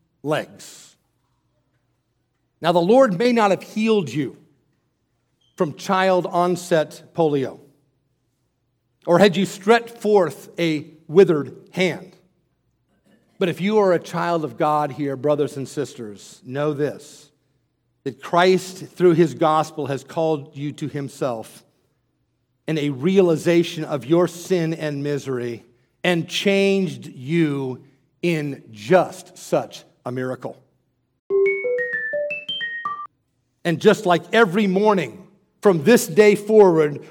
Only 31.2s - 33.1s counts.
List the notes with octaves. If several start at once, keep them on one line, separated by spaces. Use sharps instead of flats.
G4
C#7
B4
A#6
A6
D5
E7
G7
A#6
D6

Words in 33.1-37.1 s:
And just like every morning from this day forward,